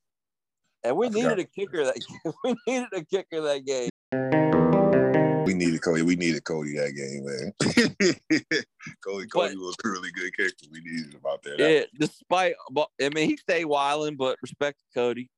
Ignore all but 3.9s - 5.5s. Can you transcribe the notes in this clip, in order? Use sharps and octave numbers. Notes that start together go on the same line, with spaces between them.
C3
D#3
E2
G3
C3
D#3